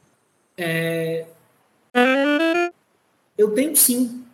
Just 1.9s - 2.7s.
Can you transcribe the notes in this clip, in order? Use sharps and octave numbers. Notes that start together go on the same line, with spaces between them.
B3
C4
C#4
D4
E4
F4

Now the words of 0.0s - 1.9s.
é,